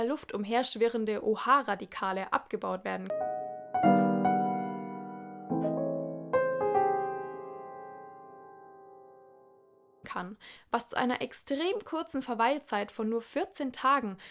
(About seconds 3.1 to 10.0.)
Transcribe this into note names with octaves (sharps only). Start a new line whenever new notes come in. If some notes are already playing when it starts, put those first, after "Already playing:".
Already playing: D#5
F#5
F#5
D#3 G3 B3 F5
F#5
E3 A3 C4 G5
D#5
C#5
C5
G#4
G4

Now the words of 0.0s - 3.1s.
Luft umherschwirrende OH-Radikale abgebaut werden